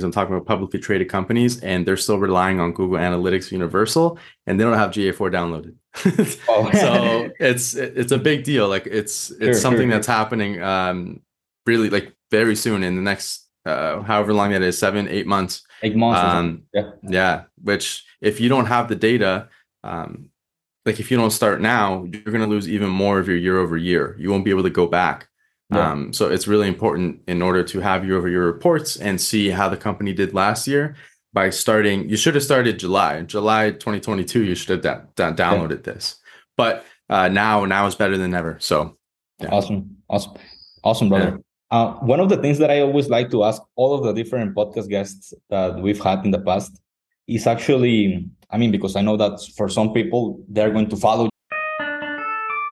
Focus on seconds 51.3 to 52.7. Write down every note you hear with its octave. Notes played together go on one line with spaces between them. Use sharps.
D#5
D4
D4
A4
D6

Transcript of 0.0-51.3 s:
I'm talking about publicly traded companies, and they're still relying on Google Analytics Universal, and they don't have GA4 downloaded. oh. so it's it's a big deal. Like it's it's sure, something sure. that's happening um, really like very soon in the next uh, however long that is, seven, eight months. Eight months. Um, yeah. Yeah. Which if you don't have the data, um, like if you don't start now, you're going to lose even more of your year over year. You won't be able to go back. Yeah. Um, so it's really important in order to have year over year reports and see how the company did last year by starting. You should have started July, July 2022. You should have da- da- downloaded yeah. this, but uh, now now is better than ever. So yeah. awesome, awesome, awesome, brother. Uh, one of the things that I always like to ask all of the different podcast guests that we've had in the past is actually, I mean, because I know that for some people, they're going to follow